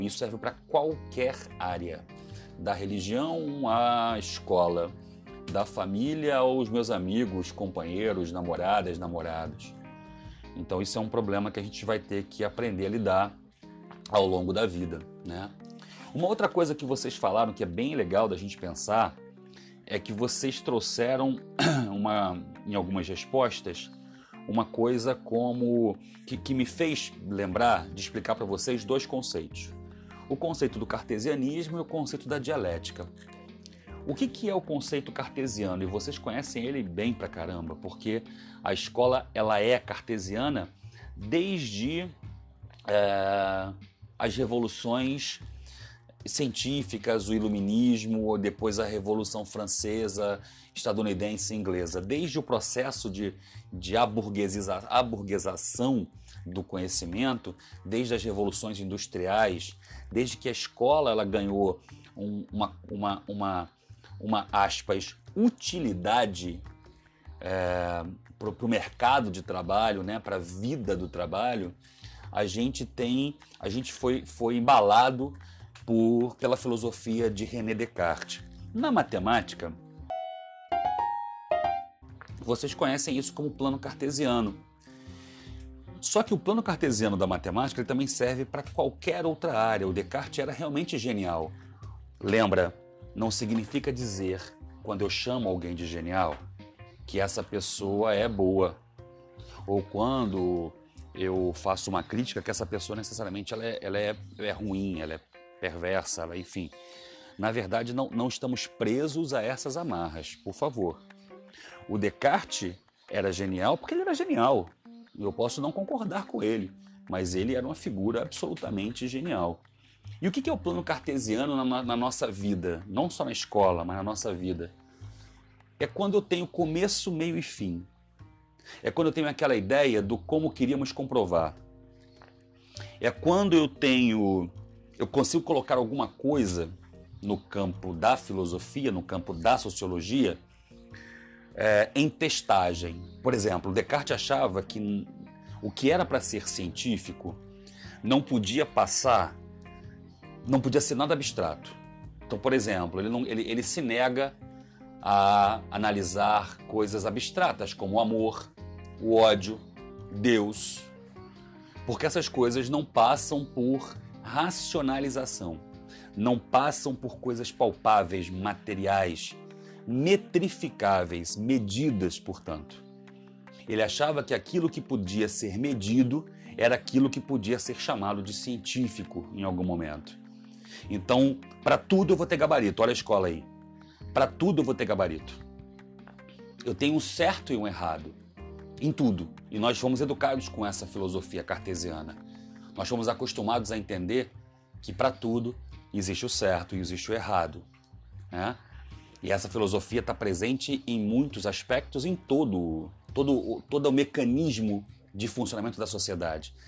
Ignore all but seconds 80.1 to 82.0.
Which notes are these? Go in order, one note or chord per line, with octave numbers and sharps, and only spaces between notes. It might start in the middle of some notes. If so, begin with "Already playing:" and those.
Already playing: E5 F#5
F5 G5
F#5 G#5
G#5 A#5
D#5 F5
F5 G5